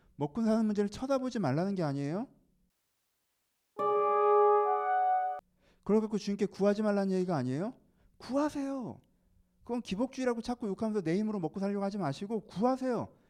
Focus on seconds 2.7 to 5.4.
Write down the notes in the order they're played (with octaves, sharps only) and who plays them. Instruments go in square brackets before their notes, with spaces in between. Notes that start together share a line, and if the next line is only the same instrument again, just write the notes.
[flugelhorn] G#4 [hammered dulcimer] D5
[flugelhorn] F#5